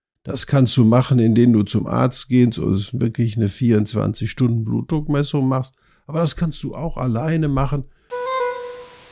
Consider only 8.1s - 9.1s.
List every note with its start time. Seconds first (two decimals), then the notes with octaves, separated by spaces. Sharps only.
8.12 B4
8.26 C5
8.40 B4